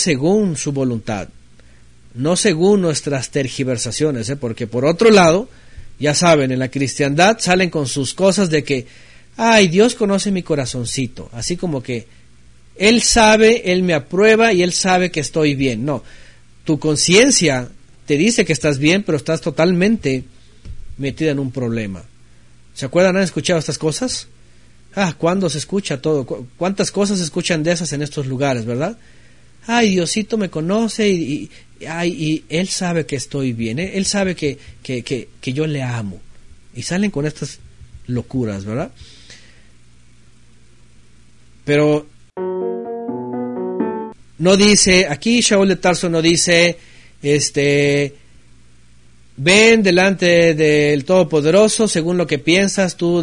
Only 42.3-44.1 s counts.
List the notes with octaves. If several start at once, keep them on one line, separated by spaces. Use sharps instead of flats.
F#3
A#3
A#3
B2
B3
F#3
A3